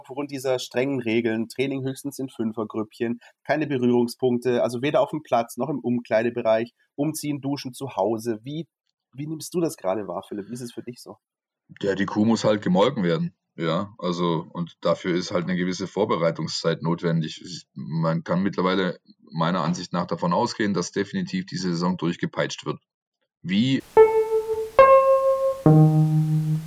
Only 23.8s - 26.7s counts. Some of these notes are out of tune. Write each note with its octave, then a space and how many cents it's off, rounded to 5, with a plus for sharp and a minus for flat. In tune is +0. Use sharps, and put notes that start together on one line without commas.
A4 +0
C5 +45
D#3 -5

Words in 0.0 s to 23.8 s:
aufgrund dieser strengen Regeln. Training höchstens in Fünfergrüppchen, keine Berührungspunkte, also weder auf dem Platz noch im Umkleidebereich, umziehen, duschen zu Hause. Wie, wie nimmst du das gerade wahr, Philipp? Wie ist es für dich so? Ja, die Kuh muss halt gemolken werden. Ja, also, und dafür ist halt eine gewisse Vorbereitungszeit notwendig. Man kann mittlerweile meiner Ansicht nach davon ausgehen, dass definitiv diese Saison durchgepeitscht wird. Wie,